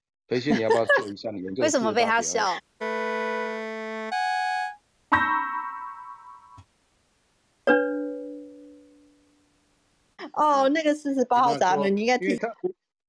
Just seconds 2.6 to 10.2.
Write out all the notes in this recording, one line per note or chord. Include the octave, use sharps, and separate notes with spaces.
A3 B4
F#5 G#5
A#5 B5 C#6 E6 G6 A#6
D4 B4 C#5